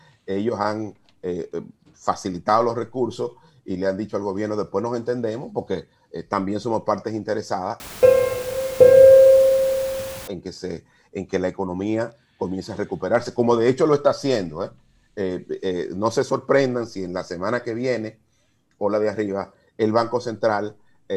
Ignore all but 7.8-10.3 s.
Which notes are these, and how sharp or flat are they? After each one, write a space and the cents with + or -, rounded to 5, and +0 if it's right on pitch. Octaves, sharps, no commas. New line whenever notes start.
C5 +20
C5 +30